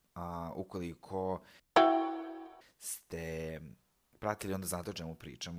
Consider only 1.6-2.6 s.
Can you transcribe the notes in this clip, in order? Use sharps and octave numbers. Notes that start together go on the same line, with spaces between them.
E4 F#4 G5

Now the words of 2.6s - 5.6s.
ste pratili, onda znate o čemu pričam.